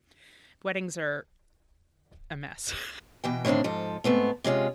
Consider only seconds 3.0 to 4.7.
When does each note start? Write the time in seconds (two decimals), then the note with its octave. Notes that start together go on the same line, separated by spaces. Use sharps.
3.24 B2 E3 G5
3.45 A2 D3 D#3 C4 D4
3.64 G#2 F3 A4
4.04 G#2 A3 B3 C4
4.44 C3 G#3 C#4 F4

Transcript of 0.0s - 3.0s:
Weddings are a mess.